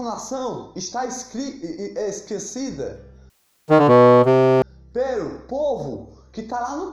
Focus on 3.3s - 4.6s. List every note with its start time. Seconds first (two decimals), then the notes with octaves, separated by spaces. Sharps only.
3.70 D#3
3.79 D3
3.88 B2
4.26 C3